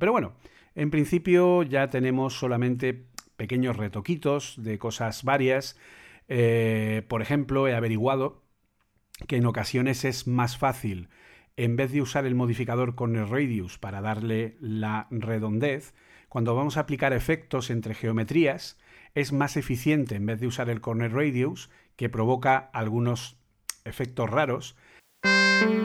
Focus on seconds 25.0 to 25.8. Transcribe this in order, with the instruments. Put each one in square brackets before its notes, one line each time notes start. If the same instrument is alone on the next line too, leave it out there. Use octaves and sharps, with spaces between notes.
[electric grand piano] G3 [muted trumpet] C5
[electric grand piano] A3